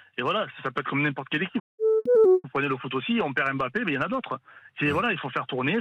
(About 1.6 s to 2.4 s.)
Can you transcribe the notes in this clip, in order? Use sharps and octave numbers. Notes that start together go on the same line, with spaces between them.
A4
B4
A4
F#4